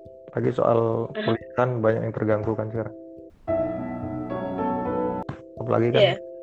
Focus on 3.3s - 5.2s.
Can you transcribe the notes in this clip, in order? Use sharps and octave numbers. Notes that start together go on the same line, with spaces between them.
B1 E4 E5
B2
B1
F#3 C#4 C#5
B2 A4
B1 B4